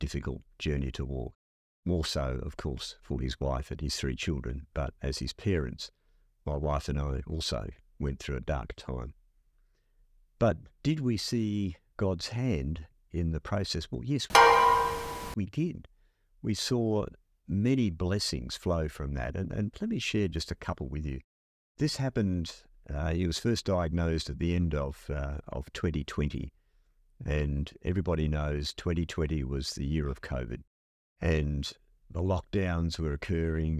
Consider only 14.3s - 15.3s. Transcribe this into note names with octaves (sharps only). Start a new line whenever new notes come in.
A#4 G5 B5 C6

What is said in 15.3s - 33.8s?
we did. We saw many blessings flow from that. And, and let me share just a couple with you. This happened, uh, he was first diagnosed at the end of, uh, of 2020. And everybody knows 2020 was the year of COVID. And the lockdowns were occurring,